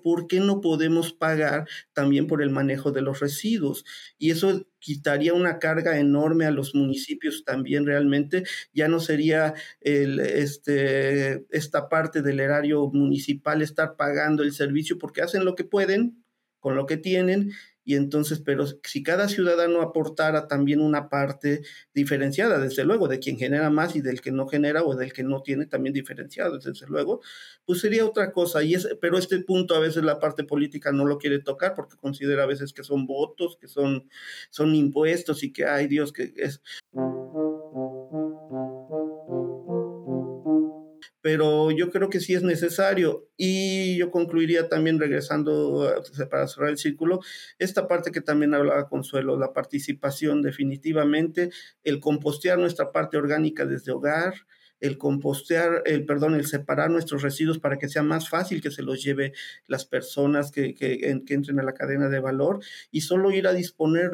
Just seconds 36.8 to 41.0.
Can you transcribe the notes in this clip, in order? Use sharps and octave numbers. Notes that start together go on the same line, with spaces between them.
C3 F3
D#3
C3
D#3
C3
D#3
C3 F3
F3 A#3
C3 F3
D#3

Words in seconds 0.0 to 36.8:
¿por qué no podemos pagar también por el manejo de los residuos? Y eso quitaría una carga enorme a los municipios también realmente, ya no sería el, este, esta parte del erario municipal estar pagando el servicio porque hacen lo que pueden con lo que tienen y entonces, pero si cada ciudadano aportara también una parte diferenciada, desde luego, de quien genera más y del que no genera o del que no tiene también diferenciado, desde luego, pues sería otra cosa. Y es, pero este punto a veces la parte política no lo quiere tocar porque considera a veces que son votos, que son, son impuestos y que, hay Dios, que es,